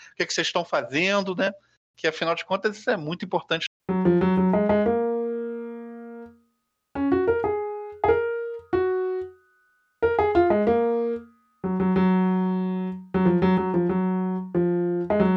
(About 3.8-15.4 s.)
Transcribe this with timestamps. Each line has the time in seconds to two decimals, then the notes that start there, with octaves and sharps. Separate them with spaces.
3.89 F#3
4.05 F3
4.21 F#3
4.37 F#3
4.53 G#3
4.69 G#3
4.86 A#3
6.95 C#4
7.12 F#4
7.28 A#4
7.44 G#4
8.04 G#4
8.08 A#4
8.73 F#4
10.03 A#4
10.19 G#4
10.35 F4
10.50 G#3
10.67 A#3
11.64 F#3
11.80 F#3
11.96 F#3
13.14 F#3
13.26 F3
13.42 F#3
13.57 F#3
13.74 F3
13.89 F#3
14.55 F3
15.10 G#3
15.20 F#3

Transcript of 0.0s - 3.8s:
o que, é que vocês estão fazendo, né? Que afinal de contas isso é muito importante.